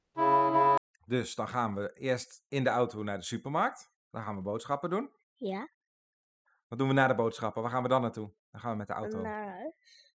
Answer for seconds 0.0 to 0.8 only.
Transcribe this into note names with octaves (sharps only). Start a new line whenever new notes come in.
C#3 E4
C#3 E4